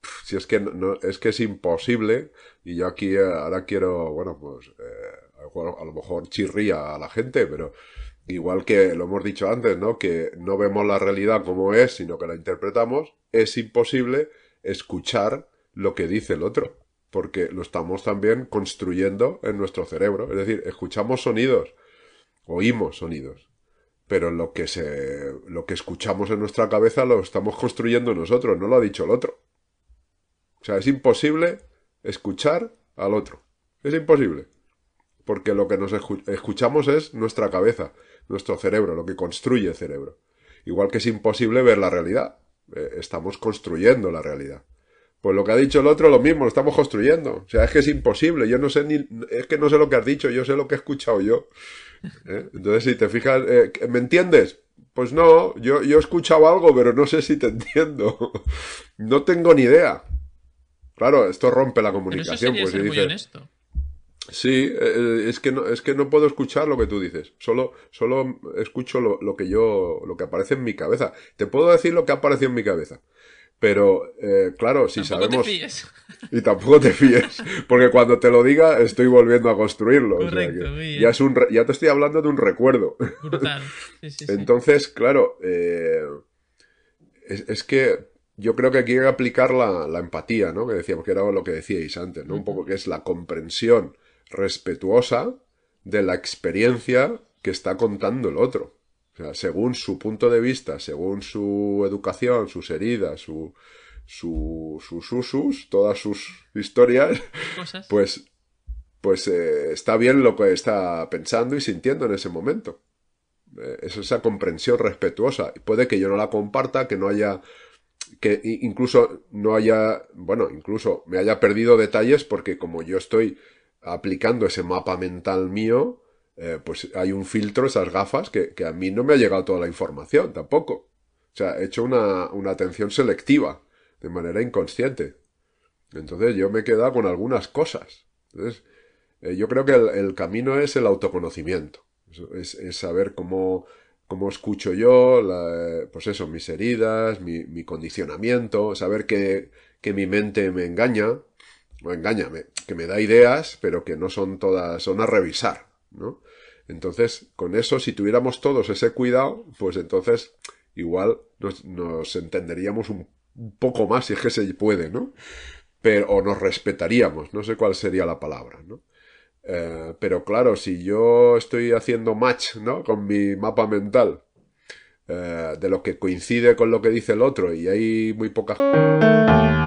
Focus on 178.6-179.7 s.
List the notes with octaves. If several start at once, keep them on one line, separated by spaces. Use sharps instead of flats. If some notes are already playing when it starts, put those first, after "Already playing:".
Already playing: C#4
D#3
A3
D#2